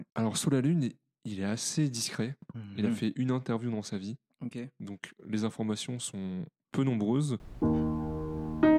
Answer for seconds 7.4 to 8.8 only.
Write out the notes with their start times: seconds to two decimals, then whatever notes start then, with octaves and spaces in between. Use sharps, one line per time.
7.62 D#2 D#3
8.63 D#4